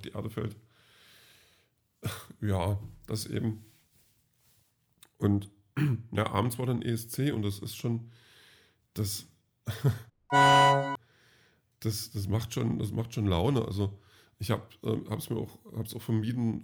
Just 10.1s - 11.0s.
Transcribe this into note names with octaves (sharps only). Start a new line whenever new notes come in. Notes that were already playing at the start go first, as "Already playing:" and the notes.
C#3 F#5 B5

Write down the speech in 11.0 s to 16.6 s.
das, das macht schon, das macht schon Laune. Also ich habe es äh, mir auch, hab's auch vermieden